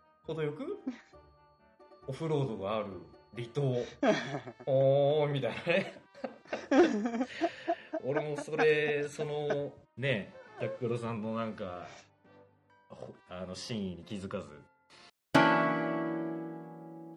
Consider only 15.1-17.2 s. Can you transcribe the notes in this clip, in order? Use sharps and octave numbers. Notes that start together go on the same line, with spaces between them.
E3 F#3 A#3 C#4 D4 E4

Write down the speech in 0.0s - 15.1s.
程よくオフロードがある離島。おーみたいなね。俺もそれそのねタックロさんのなんかほあの真意に気づかず